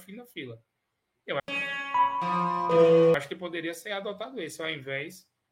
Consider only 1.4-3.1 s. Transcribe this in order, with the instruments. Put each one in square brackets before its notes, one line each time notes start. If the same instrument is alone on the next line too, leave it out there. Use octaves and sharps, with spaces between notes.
[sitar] C#4
[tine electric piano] B5
[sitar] F3
[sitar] A2 E3 [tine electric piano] B4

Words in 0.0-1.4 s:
para o fim da fila. Eu